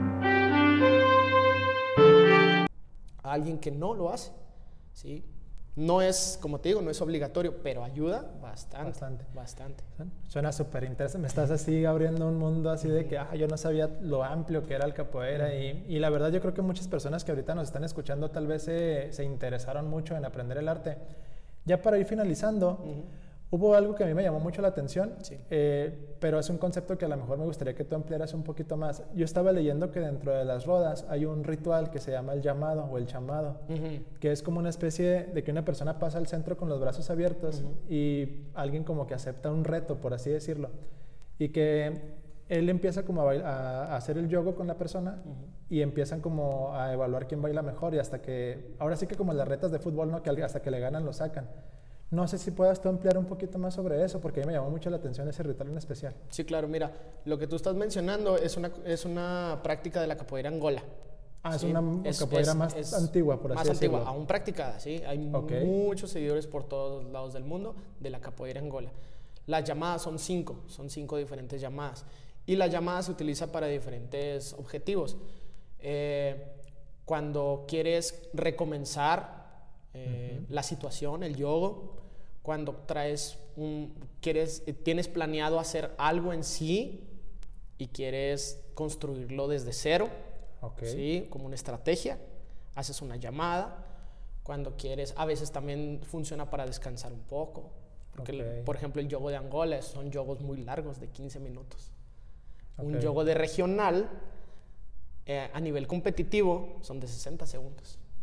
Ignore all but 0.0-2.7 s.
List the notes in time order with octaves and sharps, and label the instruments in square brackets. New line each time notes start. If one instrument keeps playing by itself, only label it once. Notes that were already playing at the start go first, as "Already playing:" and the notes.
Already playing: [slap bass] G2 G3 C4
[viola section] G4
D4
C5
[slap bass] D3 F3 D4 [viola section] A4
[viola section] G4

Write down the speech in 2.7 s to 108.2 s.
a alguien que no lo hace, ¿sí? No es, como te digo, no es obligatorio, pero ayuda bastante, Bastante. bastante. Suena súper interesante. Me estás así abriendo un mundo así de que ah, yo no sabía lo amplio que era el capoeira. y, y la verdad, yo creo que muchas personas que ahorita nos están escuchando tal vez se, se interesaron mucho en aprender el arte. Ya para ir finalizando, hubo algo que a mí me llamó mucho la atención, Sí. eh, pero es un concepto que a lo mejor me gustaría que tú ampliaras un poquito más. Yo estaba leyendo que dentro de las rodas hay un ritual que se llama el llamado o el chamado Ujú. que es como una especie de que una persona pasa al centro con los brazos abiertos y alguien como que acepta un reto, por así decirlo, y que él empieza como a, a- hacer el yogo con la persona y empiezan como a evaluar quién baila mejor y hasta que, ahora sí que como las retas de fútbol, ¿no? Que hasta que le ganan lo sacan. No sé si puedas tú ampliar un poquito más sobre eso, porque a mí me llamó mucho la atención ese ritual en especial. Sí, claro, mira, lo que tú estás mencionando es una, es una práctica de la capoeira angola. Ah, es ¿sí? una capoeira más antigua, por así Más antigua, decirlo. aún practicada, ¿sí? Hay Ok. muchos seguidores por todos lados del mundo de la capoeira angola. Las llamadas son cinco, son cinco diferentes llamadas. Y la llamada se utiliza para diferentes objetivos. Eh, cuando quieres recomenzar eh, la situación, el yogo, cuando traes un, quieres, eh, tienes planeado hacer algo en sí y quieres construirlo desde cero. ¿sí? Como una estrategia, haces una llamada. Cuando quieres, a veces también funciona para descansar un poco. Porque, por ejemplo, el yogo de Angola son yogos muy largos, de 15 minutos. Un yogo de regional, eh, a nivel competitivo, son de 60 segundos.